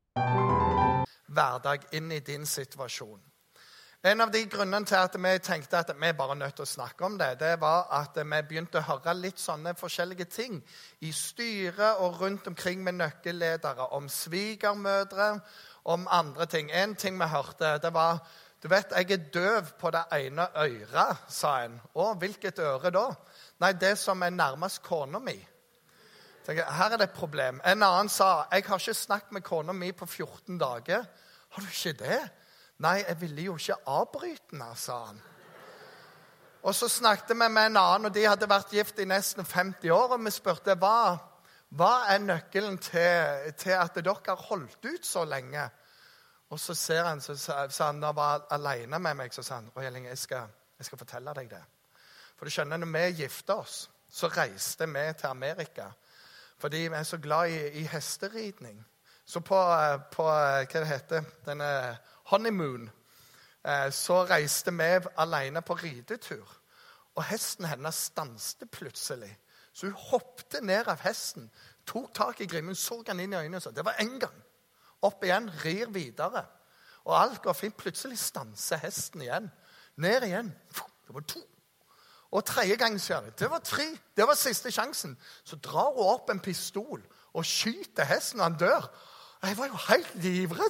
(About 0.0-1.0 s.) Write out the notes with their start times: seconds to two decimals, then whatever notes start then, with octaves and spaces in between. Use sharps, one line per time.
0.16 B2 G5
0.27 A5
0.32 G3
0.38 C6
0.49 E2 B5
0.60 F#1 A5
0.71 B5
0.77 G5
0.81 C3 A5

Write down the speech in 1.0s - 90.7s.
hverdag, inn i din situasjon. En av de grunnene til at vi tenkte at vi bare nødt til å snakke om det, det var at vi begynte å høre litt sånne forskjellige ting i styret og rundt omkring med nøkkelledere om svigermødre, om andre ting. En ting vi hørte, det var du vet, jeg er døv på det ene øret, sa en. Å, hvilket øre da? Nei, det som er nærmest kona mi. Her er det et problem. En annen sa jeg har ikke snakket med kona mi på 14 dager. Har du ikke det? Nei, jeg ville jo ikke avbryte henne, sa han. Og så snakket vi med en annen, og de hadde vært gift i nesten 50 år. Og vi spurte hva, hva er nøkkelen til, til, at dere har holdt ut så lenge. Og så ser han, så sa han, da var alene med meg, så sa han Roy jeg skal, jeg skal fortelle deg det. For du skjønner, når vi gifta oss, så reiste vi til Amerika. Fordi vi er så glad i, i hesteridning. Så på, på hva det heter, denne honeymoon, eh, så reiste vi alene på ridetur. Og hesten hennes stanset plutselig. Så hun hoppet ned av hesten, tok tak i grimmen, så han inn i øynene og sa det var én gang. Opp igjen, rir videre. Og alt går fint. Plutselig stanser hesten igjen. Ned igjen. Det var to. Og tredje gang skjer det. Det var tre. Det var siste sjansen. Så drar hun opp en pistol og skyter hesten, og han dør. Jeg var jo helt livredd.